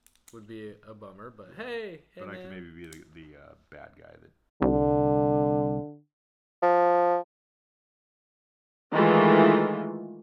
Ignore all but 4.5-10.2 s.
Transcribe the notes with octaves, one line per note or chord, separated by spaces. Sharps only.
C2 D3
F3
D#3 E3 G#3 A3 F4